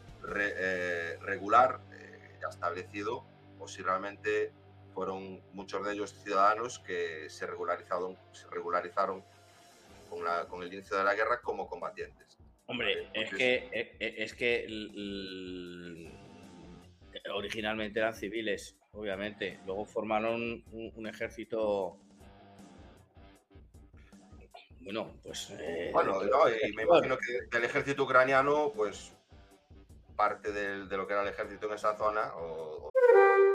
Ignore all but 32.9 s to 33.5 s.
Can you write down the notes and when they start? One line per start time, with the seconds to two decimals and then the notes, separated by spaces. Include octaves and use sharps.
32.95 C5
33.01 B4
33.07 A#4
33.13 G4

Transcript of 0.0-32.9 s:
re, eh, regular, eh, ya establecido, o si realmente fueron muchos de ellos ciudadanos que se regularizaron, se regularizaron con, la, con el inicio de la guerra como combatientes. Hombre, es que, es que originalmente eran civiles, obviamente. Luego formaron un, un ejército. Bueno, pues. Eh, bueno, no, y me imagino que del ejército ucraniano, pues parte de, de, lo que era el ejército en esa zona, o,